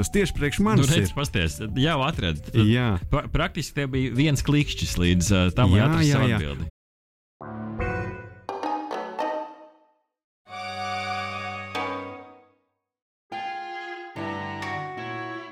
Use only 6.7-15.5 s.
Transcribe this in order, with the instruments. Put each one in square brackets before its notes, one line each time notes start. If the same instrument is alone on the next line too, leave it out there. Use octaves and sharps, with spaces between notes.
[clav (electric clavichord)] D2 [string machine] A2
[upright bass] F#2 C#3 [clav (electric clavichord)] F3 F#4 C5 [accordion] B4
[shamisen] G4
D#4 G#5
F#3 G#3 A3
D#4 D#5 A5
[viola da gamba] G2 C#5 D#5 [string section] F#5 D6
[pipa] D#3 B3 C#4
[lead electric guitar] F4 [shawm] G#4 [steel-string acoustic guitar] G5
[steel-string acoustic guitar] G2 E4 [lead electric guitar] D3 [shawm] A#5
[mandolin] F#4
[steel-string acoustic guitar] A#2 [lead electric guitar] E4 [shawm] C#5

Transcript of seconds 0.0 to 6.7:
Tas tieši priekš Nu, manis redz, ir. pasties, jau atradi. Tad Jā. pra praktiski te bija viens klikšķis līdz uh, tam, lai atrastu savu atbildi.